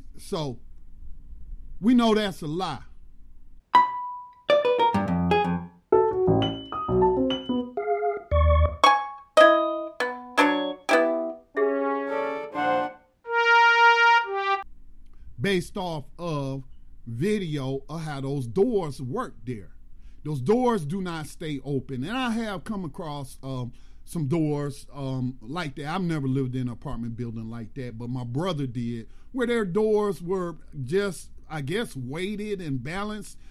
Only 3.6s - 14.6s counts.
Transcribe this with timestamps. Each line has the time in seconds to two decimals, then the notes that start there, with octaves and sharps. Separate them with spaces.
3.75 B5
4.50 D5
4.65 B4
4.79 A#4
4.94 G2
5.08 F2
5.31 G#4
5.44 F2
5.92 A4
6.11 F#4
6.27 A1
6.42 F#7
6.72 D#6
6.88 B1
7.02 A5
7.17 C4
7.30 F#7
7.49 B3
7.77 G#4 F5
8.31 D#2 D5 C#6
8.84 G#5 C#6
9.37 E4 D#5
10.00 B3
10.38 F#3 D4 C5 C#5
10.89 B3 E4 G4
11.57 C#4 G4 G#4 E5
12.09 A4 D5
12.53 A#1 D4 C5 F#5
13.27 A#4
14.26 G4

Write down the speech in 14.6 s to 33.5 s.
based off of video of how those doors work there. Those doors do not stay open. And I have come across um, some doors um, like that. I've never lived in an apartment building like that, but my brother did, where their doors were just, I guess, weighted and balanced.